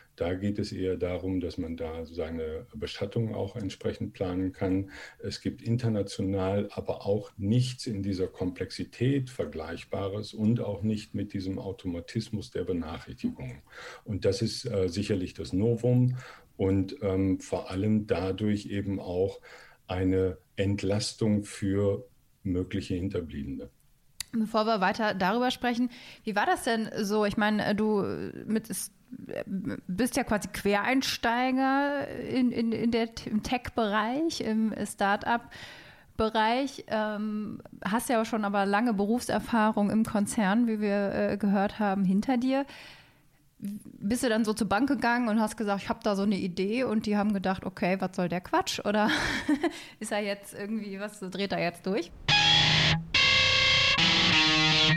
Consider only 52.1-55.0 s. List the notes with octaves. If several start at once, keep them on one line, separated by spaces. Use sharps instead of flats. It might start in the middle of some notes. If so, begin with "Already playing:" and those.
D#2 G#5
C5 C#5
E3 F#3
D#3
D#3